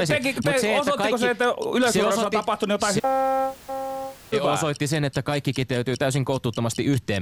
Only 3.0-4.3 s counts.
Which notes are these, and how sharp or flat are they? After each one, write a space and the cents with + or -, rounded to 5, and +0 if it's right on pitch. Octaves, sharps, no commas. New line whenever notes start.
C4 +30
C4 +40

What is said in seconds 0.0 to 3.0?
esiin. Mut te- osoittiko se, että yleisurheilussa on tapahtunut jotain se